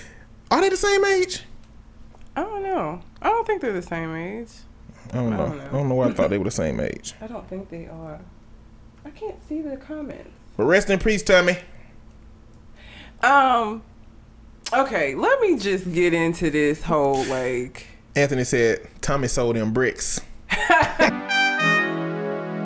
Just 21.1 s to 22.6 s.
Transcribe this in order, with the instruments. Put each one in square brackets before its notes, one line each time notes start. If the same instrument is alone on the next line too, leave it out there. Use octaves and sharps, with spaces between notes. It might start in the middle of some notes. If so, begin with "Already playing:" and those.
Already playing: [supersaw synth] G3 B3 D4
[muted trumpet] G5
[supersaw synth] E3 G#3 C#4 F#4 [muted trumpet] D#5